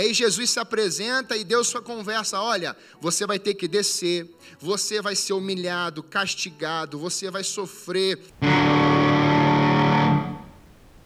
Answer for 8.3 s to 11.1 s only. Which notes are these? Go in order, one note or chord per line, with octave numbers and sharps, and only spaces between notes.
D3 F#3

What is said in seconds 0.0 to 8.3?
aí Jesus se apresenta e Deus sua conversa: olha, você vai ter que descer, você vai ser humilhado, castigado, você vai sofrer